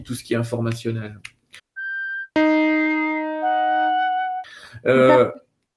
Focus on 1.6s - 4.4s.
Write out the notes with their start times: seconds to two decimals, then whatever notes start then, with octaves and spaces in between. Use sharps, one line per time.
1.76 G6
2.36 D#4 C7
3.41 F#5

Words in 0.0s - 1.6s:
tout ce qui est informationnel.